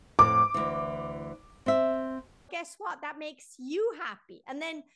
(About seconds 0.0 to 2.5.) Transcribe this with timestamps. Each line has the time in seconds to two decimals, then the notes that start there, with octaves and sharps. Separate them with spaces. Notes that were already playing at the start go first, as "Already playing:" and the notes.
0.19 F2 A2 D6
0.54 D2 E3
1.66 C4 E5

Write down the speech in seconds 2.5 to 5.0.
guess what? That makes you happy. And then